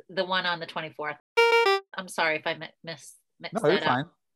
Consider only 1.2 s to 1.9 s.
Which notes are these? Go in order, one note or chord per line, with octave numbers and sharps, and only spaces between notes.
A#4
A#4
G4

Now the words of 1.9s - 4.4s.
I'm sorry if I mi- miss mixed No, you're that up. fine.